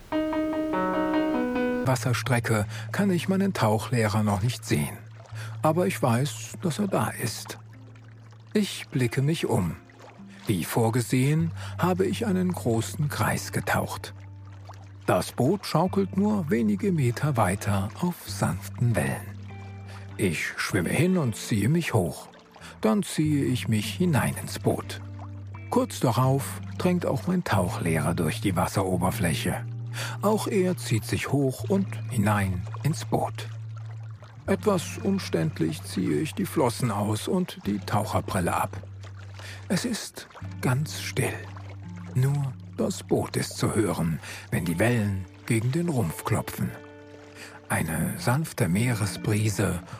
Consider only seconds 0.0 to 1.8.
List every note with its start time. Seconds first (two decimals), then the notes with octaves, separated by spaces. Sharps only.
0.12 D#4
0.33 D#4
0.53 D#4
0.73 F#3
0.93 D#4
1.13 D#4
1.34 B3
1.55 B3